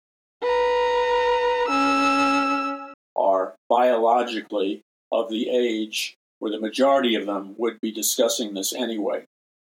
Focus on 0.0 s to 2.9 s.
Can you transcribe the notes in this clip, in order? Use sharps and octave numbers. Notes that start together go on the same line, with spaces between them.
B4 A#5
C#4 E6